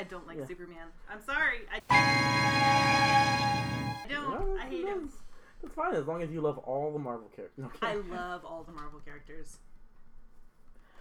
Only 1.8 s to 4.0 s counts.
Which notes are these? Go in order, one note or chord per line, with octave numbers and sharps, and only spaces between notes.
E1 A#2 C#3 C#4 D#4 G#5 B5 C7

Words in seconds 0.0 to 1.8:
don't like Yeah. Superman. I'm sorry. I